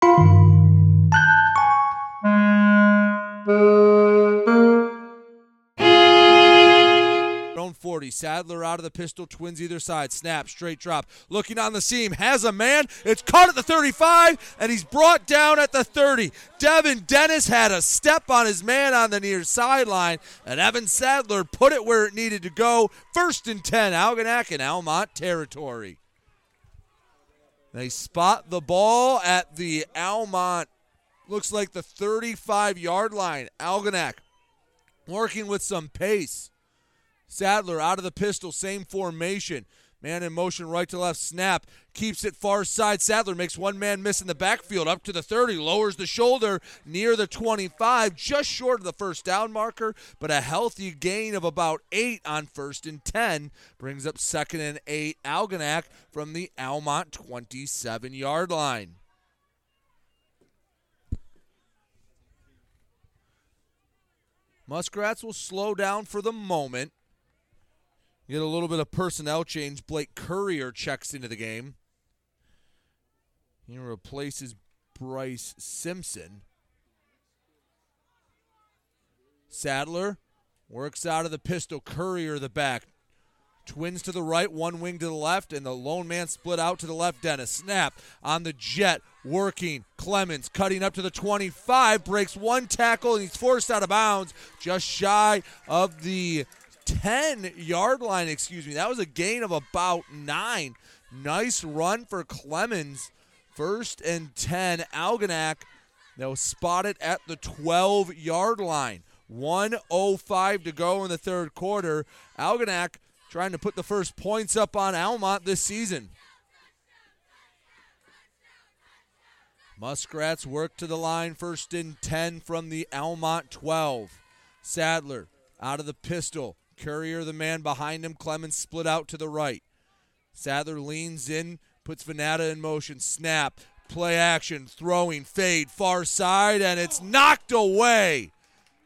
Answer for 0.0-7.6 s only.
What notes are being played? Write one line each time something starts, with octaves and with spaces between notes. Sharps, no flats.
F4 F5 B5 C6
G2 D#3
A5 F#6 G6
G#5 C#6
G#3
G#3
A#3
F4 G#4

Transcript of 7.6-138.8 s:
own 40. Sadler out of the pistol, twins either side. Snap, straight drop. Looking on the seam, has a man. It's caught at the 35, and he's brought down at the 30. Devin Dennis had a step on his man on the near sideline, and Evan Sadler put it where it needed to go. First and 10, Algonac and Almont territory. They spot the ball at the Almont, looks like the 35 yard line. Algonac working with some pace. Sadler out of the pistol, same formation. Man in motion, right to left, snap. Keeps it far side. Sadler makes one man miss in the backfield, up to the 30, lowers the shoulder near the 25, just short of the first down marker, but a healthy gain of about eight on first and 10. Brings up second and eight. Algonac from the Almont 27 yard line. Muskrats will slow down for the moment. Get a little bit of personnel change. Blake Courier checks into the game. He replaces Bryce Simpson. Sadler works out of the pistol. Courier the back. Twins to the right, one wing to the left, and the lone man split out to the left. Dennis snap on the jet, working. Clemens cutting up to the 25, breaks one tackle, and he's forced out of bounds, just shy of the 10 yard line, excuse me. That was a gain of about nine. Nice run for Clemens. First and 10. Algonac was spotted at the 12 yard line. 105 to go in the third quarter. Algonac trying to put the first points up on Almont this season. Muskrats work to the line, first and 10 from the Almont 12. Sadler out of the pistol. Courier, the man behind him. Clemens split out to the right. Sadler leans in, puts Venata in motion. Snap, play action, throwing, fade, far side, and it's knocked away.